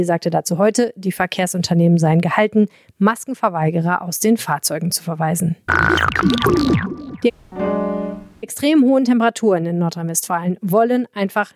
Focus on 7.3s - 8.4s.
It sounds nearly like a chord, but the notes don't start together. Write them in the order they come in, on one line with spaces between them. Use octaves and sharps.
F#3 D4 G#3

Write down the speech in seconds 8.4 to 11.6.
extrem hohen Temperaturen in Nordrhein-Westfalen wollen einfach